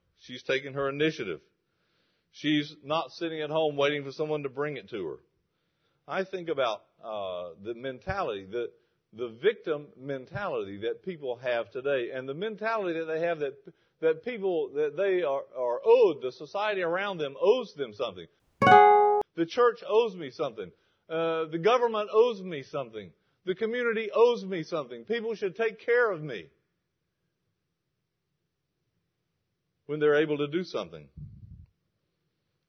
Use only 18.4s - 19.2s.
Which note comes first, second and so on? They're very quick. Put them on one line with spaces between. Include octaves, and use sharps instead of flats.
C#5 F#5 G#4